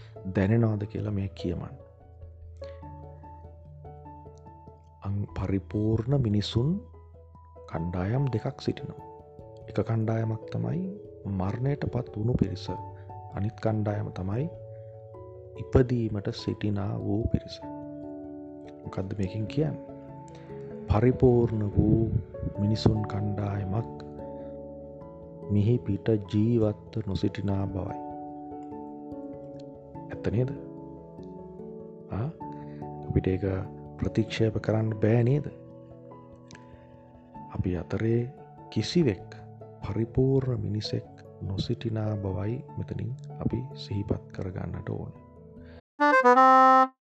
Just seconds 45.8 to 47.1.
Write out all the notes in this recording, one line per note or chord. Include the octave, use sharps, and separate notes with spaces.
D4
C5
B3
C4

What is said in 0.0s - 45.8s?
දැනෙනවාද කියලා මේ කියමන්. පරිපූර්ණ මිනිසුන් කණ්ඩායම් දෙකක් සිටිනවා. එක කණ්ඩායමක් තමයි මරණයට පත් වුණු පිරිස අනිත් කණ්ඩායම තමයි ඉපදීමට සිටිනා වූ පිරිස. මොකදද මේකින් කියන්න. පරිපූර්ණ වූ මිනිසුන් කණ්ඩායමක් මිහි පිට ජීවත්ව නොසිටිනා බවයි. ඇත්ත නේද අපිට ඒක ප්‍රතික්ෂේප කරන්න බෑ නේද අපි අතරේ කිසිවෙක් පරිපූර්ණ මිනිසෙක් නොසිටිනා බවයි මෙතනින් අපි සිහිපත් කරගන්නට ඕන.